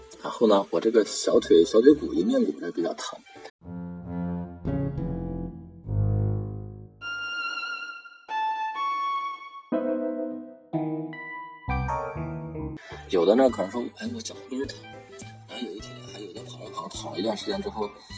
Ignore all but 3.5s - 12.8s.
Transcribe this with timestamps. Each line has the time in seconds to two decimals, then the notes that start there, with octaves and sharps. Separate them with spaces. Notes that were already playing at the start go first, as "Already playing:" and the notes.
3.63 F2
4.04 F2
4.65 A1 F2 C#3 C#4
4.98 F1 E3
5.88 G#1
7.02 F6
8.29 A5
8.75 C#6
9.72 B3 D#4 B4 C5 E5
10.73 D#3 E3 B3
11.13 B5
11.68 C2 B3 G5 D6 G6
11.88 A4 A#4 C#5 D#5
12.16 D#2 E3
12.55 C#2 D#3